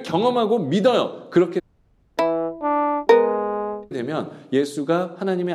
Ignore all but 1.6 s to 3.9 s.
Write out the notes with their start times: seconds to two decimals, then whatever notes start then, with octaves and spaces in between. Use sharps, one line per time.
2.19 E3 E4
2.63 D4
3.09 G#3 B3 A#4